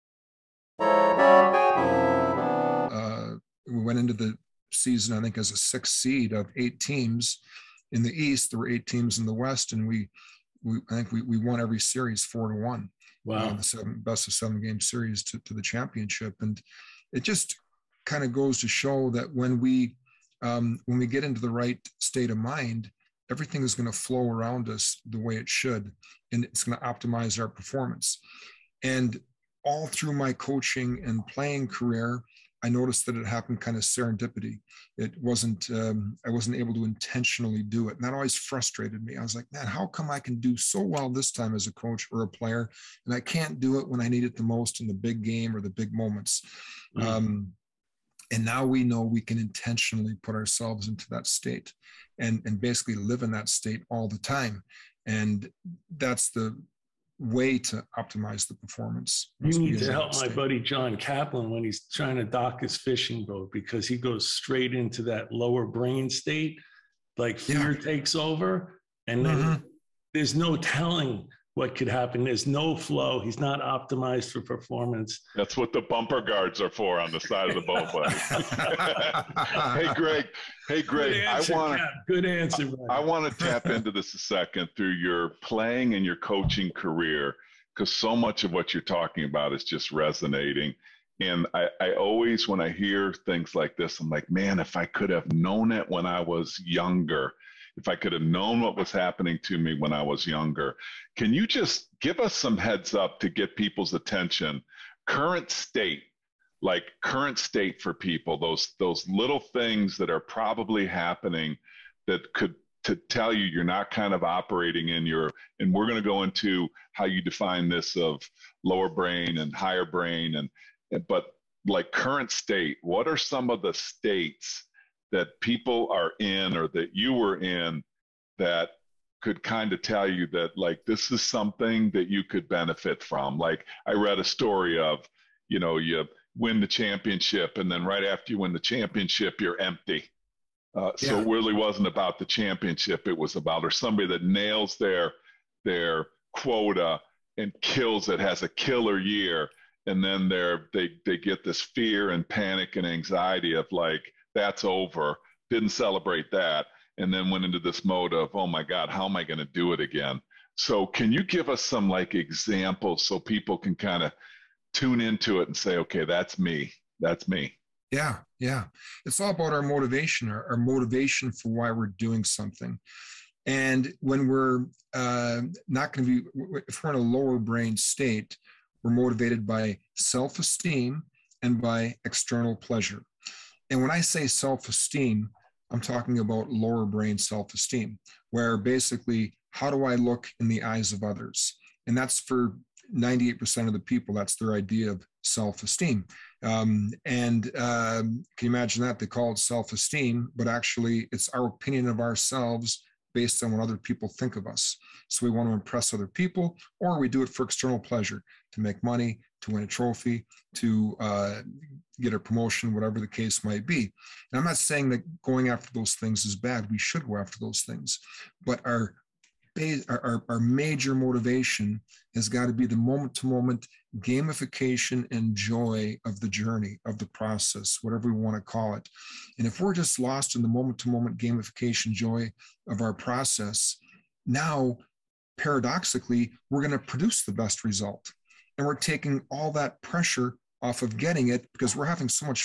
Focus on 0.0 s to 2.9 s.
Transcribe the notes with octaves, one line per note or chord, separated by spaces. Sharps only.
F3 G#3 E4 A4 C#5 A#5
G3 C#4 F#4 C#5 D5 E5
F#4 G#4 C#5 G5 G#5
F#2 C3 F3 E4 E5
C3 E3 B3 D4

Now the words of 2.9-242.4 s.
Uh, we went into the season, I think, as a six seed of eight teams in the East. There were eight teams in the West, and we, we I think we, we won every series four to one. Wow. Uh, the seven, best of seven game series to, to the championship. And it just kind of goes to show that when we, um, when we get into the right state of mind, everything is going to flow around us the way it should, and it's going to optimize our performance. And all through my coaching and playing career, I noticed that it happened kind of serendipity. It wasn't, um, I wasn't able to intentionally do it. And that always frustrated me. I was like, man, how come I can do so well this time as a coach or a player, and I can't do it when I need it the most in the big game or the big moments? Mm-hmm. Um, and now we know we can intentionally put ourselves into that state and, and basically live in that state all the time. And that's the way to optimize the performance. You need to help my buddy John Kaplan when he's trying to dock his fishing boat because he goes straight into that lower brain state, like fear yeah. takes over, and then mm-hmm. there's no telling what could happen. There's no flow. He's not optimized for performance. That's what the bumper guards are for on the side of the boat, buddy. hey, Greg. Hey, Greg. Answer, I want to good answer. I, I want to tap into this a second through your playing and your coaching career, because so much of what you're talking about is just resonating. And I, I always, when I hear things like this, I'm like, man, if I could have known it when I was younger if I could have known what was happening to me when I was younger. Can you just give us some heads up to get people's attention? Current state, like current state for people, those those little things that are probably happening that could to tell you you're not kind of operating in your and we're going to go into how you define this of lower brain and higher brain and but like current state what are some of the states that people are in or that you were in that could kind of tell you that like this is something that you could benefit from. Like i read a story of you know you win the championship and then right after you win the championship you're empty. Uh, yeah. so it really wasn't about the championship it was about or somebody that nails their their quota and kills it has a killer year. And then they're they they get this fear and panic and anxiety of like that's over. Didn't celebrate that. And then went into this mode of, oh my God, how am I going to do it again? So can you give us some like examples so people can kind of tune into it and say, okay, that's me. That's me. Yeah, yeah. It's all about our motivation, our, our motivation for why we're doing something. And when we're uh, not going to be, if we're in a lower brain state, we're motivated by self esteem and by external pleasure. And when I say self esteem, I'm talking about lower brain self esteem, where basically, how do I look in the eyes of others? And that's for 98% of the people, that's their idea of self esteem. Um, and um, can you imagine that? They call it self esteem, but actually, it's our opinion of ourselves based on what other people think of us. So we want to impress other people, or we do it for external pleasure to make money, to win a trophy, to uh, get a promotion, whatever the case might be. And I'm not saying that going after those things is bad. We should go after those things. But our our, our major motivation has got to be the moment to moment gamification and joy of the journey, of the process, whatever we want to call it. And if we're just lost in the moment to moment gamification joy of our process, now paradoxically, we're going to produce the best result. And we're taking all that pressure off of getting it because we're having so much